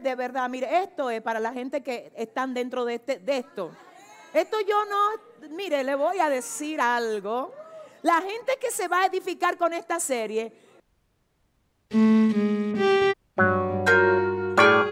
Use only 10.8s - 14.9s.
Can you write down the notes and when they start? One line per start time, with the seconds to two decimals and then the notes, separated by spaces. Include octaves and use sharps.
11.92 A3
12.34 G#3
12.77 G4
13.38 G2 F#3 G3
13.86 F4 F#4 A#4 G6
14.57 A2 G#4 D5 G5 C#6 F6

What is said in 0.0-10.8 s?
de verdad, mire, esto es para la gente que están dentro de, este, de esto. Esto yo no, mire, le voy a decir algo. La gente que se va a edificar con esta serie,